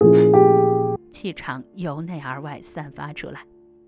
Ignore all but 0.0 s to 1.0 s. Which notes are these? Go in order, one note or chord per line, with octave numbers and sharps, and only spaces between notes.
A#2 F3 A#3 C#4 E4 G#4
G4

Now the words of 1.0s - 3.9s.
气场由内而外散发出来。